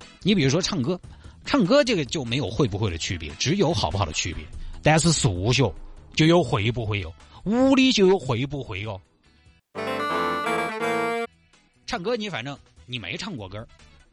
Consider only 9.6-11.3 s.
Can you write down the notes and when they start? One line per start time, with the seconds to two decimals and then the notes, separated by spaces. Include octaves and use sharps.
9.75 G2 D3 A3
9.86 C4
9.98 D4
10.10 F2 E3 A3
10.44 F2 E3 A3 A#3
10.56 A#3
10.68 A3
10.79 A2 E3 A3 A#3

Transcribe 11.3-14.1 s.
唱歌你反正你没唱过歌，